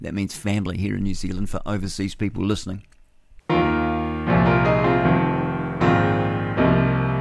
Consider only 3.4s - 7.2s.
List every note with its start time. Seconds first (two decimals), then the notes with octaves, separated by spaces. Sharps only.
3.49 D#2 D#3 F4 A#4
4.27 C2 A#2 F3
4.45 F4 A#4
4.65 D#4 G#4
4.84 C4 F4
5.04 F1 F2 D#3
5.80 A#1 G#2 D#3 C4 F4
6.57 C2 C3 F3 A#3 D#4